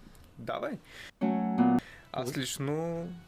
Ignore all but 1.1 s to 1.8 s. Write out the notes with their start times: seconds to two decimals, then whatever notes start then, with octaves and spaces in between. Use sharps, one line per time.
1.21 F#3 A3 C#4
1.58 A#2 B3